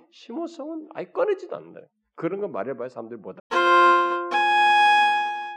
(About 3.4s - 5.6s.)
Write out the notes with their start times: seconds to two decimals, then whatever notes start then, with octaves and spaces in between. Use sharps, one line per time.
3.51 F4 C5
4.32 G#5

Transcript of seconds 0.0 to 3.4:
심오성은 아예 꺼내지도 않는다. 그런 거 말해봐야 사람들이 못